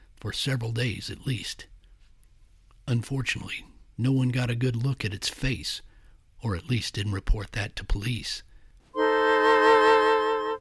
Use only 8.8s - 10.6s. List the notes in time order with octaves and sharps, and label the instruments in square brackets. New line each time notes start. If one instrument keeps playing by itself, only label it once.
[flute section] D#4 A4 C5 C6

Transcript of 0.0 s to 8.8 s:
for several days at least. Unfortunately, no one got a good look at its face or at least didn't report that to police.